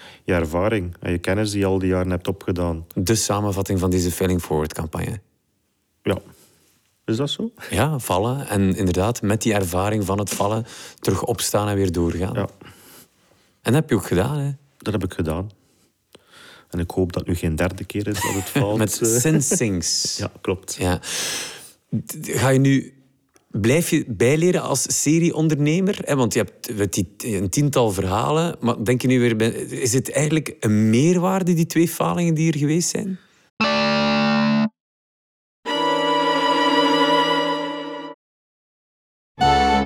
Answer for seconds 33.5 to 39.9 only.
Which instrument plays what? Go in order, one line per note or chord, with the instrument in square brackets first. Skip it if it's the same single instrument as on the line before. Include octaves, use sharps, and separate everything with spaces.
[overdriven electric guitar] A3 D5
[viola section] E3 C#4 D4 A#4 B5
[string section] C#2 A4 [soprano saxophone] F#5